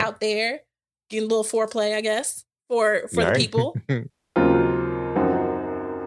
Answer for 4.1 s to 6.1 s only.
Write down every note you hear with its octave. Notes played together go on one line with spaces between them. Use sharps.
D#2 C#3 F#3 C4 F4
F#2 F3 C4 D#4 F#4